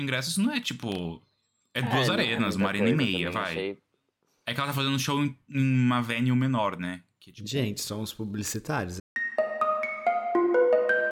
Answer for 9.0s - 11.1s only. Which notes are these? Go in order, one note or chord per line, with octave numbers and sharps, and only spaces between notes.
A#6
D#5
D#6
C#7
F5
F4
B4
D#5
G6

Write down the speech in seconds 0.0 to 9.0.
ingressos não é tipo. É duas É, não é arenas, muita uma arena e meia, também, vai. achei- É que ela tá fazendo show em, em uma venue menor, né? Que, tipo, Gente, somos publicitários,